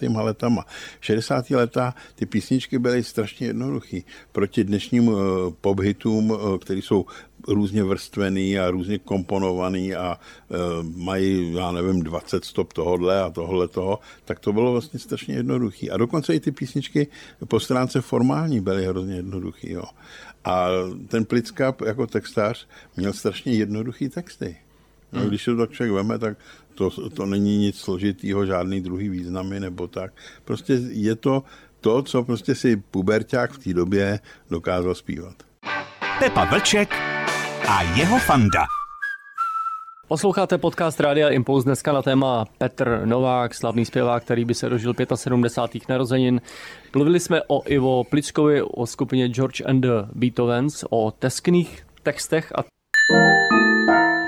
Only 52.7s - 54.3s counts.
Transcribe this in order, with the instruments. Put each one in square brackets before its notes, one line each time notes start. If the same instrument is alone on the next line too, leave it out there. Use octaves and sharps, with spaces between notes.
[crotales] A6
[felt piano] E3 G#3 C#5 [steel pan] A#4 F5
[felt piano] G4 G5
[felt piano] A3 E4 F#4 [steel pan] A5 D#6
[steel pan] E4 F5 F#5 [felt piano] D#5 A#5 F6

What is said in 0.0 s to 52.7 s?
letama. 60. leta ty písničky byly strašně jednoduché proti dnešním uh, pop hitům, uh, které jsou různě vrstvený a různě komponovaný a e, mají, já nevím, 20 stop tohodle a tohle toho, tak to bylo vlastně strašně jednoduchý. A dokonce i ty písničky po stránce formální byly hrozně jednoduchý. Jo. A ten Plicka jako textář měl strašně jednoduchý texty. No, hmm. Když se to tak člověk veme, tak to, to není nic složitýho, žádný druhý významy nebo tak. Prostě je to to, co prostě si puberták v té době dokázal zpívat. Pepa Vlček a jeho fanda. Posloucháte podcast Rádia Impuls dneska na téma Petr Novák, slavný zpěvák, který by se dožil 75. narozenin. Mluvili jsme o Ivo Plickovi, o skupině George and the Beethovens, o teskných textech a